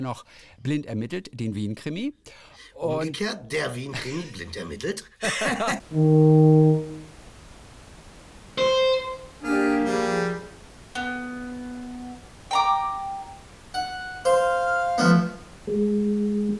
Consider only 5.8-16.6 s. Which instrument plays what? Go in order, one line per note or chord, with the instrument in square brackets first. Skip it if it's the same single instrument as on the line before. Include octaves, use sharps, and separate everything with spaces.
[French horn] D#3
[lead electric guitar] C5
[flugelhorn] A#3 [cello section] D4 G4 [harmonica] G#4 F6
[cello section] F3 G#4 [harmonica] G3
[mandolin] B3
G5 A#5 D6
[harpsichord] F#5
[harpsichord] C5 [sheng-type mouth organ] F5 F6
[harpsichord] F3 A3 B3
[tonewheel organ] G#3